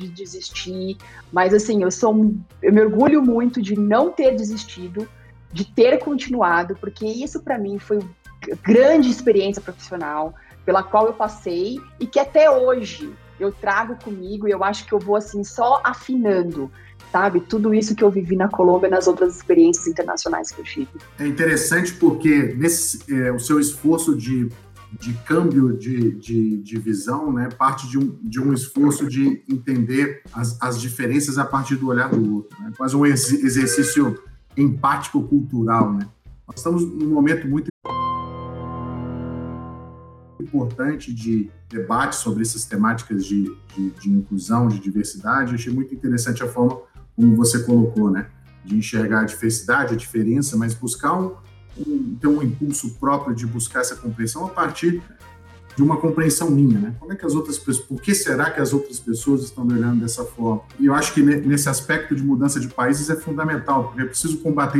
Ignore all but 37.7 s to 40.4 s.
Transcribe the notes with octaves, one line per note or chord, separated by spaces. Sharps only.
E2 B2 C5 C6